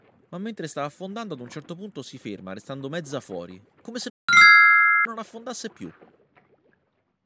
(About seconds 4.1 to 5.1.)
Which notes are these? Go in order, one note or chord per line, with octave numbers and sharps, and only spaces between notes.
E6 F6 G#6 C7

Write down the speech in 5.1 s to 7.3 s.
non affondasse più.